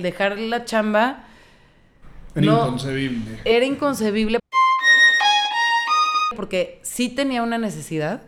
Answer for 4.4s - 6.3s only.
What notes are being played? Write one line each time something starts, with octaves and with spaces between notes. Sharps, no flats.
C6
A#6
G#5
A#5
D#6